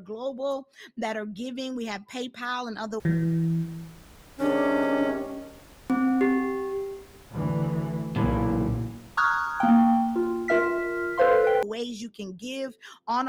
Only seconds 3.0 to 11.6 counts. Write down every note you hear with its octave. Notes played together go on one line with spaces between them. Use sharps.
E3
C3 D#3 G#3 C#4 D4
C4
G4
D2 E3
B1 A#2 C#3 E3
A#5 C#6 D#6 F6 F#6 G#6
A#3 G5
F4
F4 A#4 E5 F6 B6
A4 B4 C5 F5 C6
B4 G5